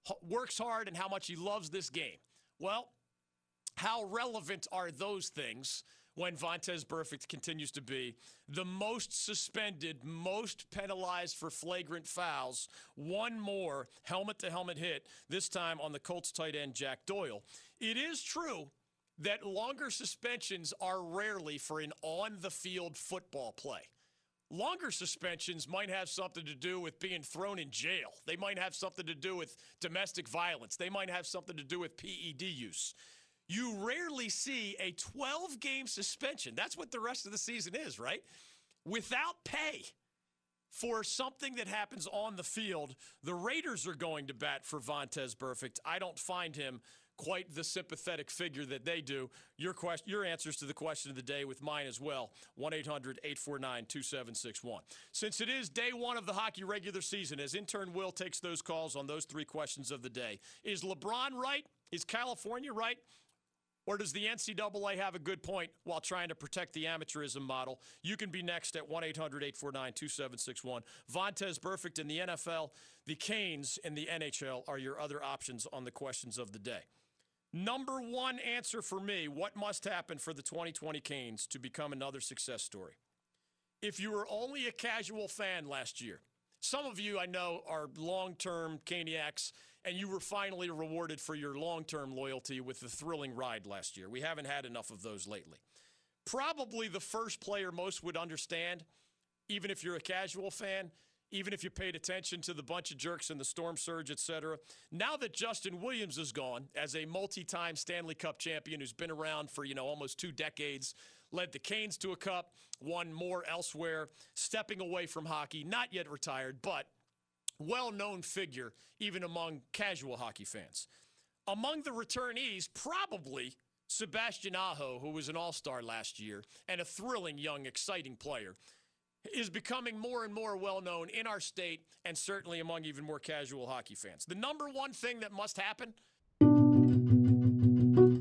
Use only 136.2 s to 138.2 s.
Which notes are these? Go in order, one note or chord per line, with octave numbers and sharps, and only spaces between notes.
B2 D4
B2
B2
B2
B2
B2
B2
B2
B2
B2 F#4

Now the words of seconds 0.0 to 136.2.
works hard and how much he loves this game. Well, how relevant are those things when Vontaze Burfict continues to be the most suspended, most penalized for flagrant fouls? One more helmet to helmet hit, this time on the Colts tight end Jack Doyle. It is true that longer suspensions are rarely for an on the field football play. Longer suspensions might have something to do with being thrown in jail. They might have something to do with domestic violence. They might have something to do with PED use. You rarely see a 12 game suspension. That's what the rest of the season is, right? Without pay for something that happens on the field. The Raiders are going to bat for Vontaze Burfict. I don't find him quite the sympathetic figure that they do. Your question, your answers to the question of the day with mine as well. 1-800-849-2761. Since it is day 1 of the hockey regular season as intern Will takes those calls on those three questions of the day. Is LeBron right? Is California right? Or does the NCAA have a good point while trying to protect the amateurism model? You can be next at 1 800 849 2761. Vontaze Burfict in the NFL, the Canes in the NHL are your other options on the questions of the day. Number one answer for me what must happen for the 2020 Canes to become another success story? If you were only a casual fan last year, some of you I know are long term Caniacs, and you were finally rewarded for your long term loyalty with the thrilling ride last year. We haven't had enough of those lately. Probably the first player most would understand, even if you're a casual fan, even if you paid attention to the bunch of jerks in the storm surge, et cetera. Now that Justin Williams is gone as a multi-time Stanley Cup champion who's been around for, you know, almost two decades, led the Canes to a cup, won more elsewhere, stepping away from hockey, not yet retired, but well-known figure even among casual hockey fans. Among the returnees, probably Sebastian Aho, who was an all-star last year and a thrilling young exciting player is becoming more and more well known in our state and certainly among even more casual hockey fans. The number one thing that must happen